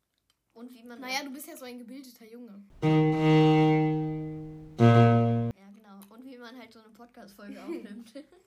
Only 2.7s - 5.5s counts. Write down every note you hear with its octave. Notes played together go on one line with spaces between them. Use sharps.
D#3
D#3
A#2